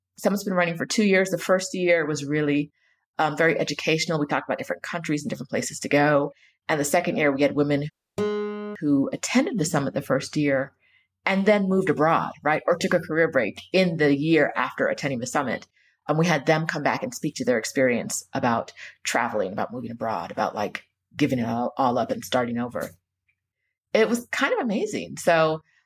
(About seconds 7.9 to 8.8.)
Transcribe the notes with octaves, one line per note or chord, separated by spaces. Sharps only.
G#3